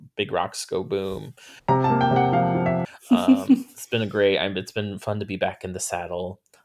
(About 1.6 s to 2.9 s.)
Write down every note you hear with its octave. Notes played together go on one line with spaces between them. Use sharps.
C3 A#5
A5
A#3
G5
C3
F#5
F3 F5
F3
E5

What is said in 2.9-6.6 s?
Um, it's been a great. I'm, it's been fun to be back in the saddle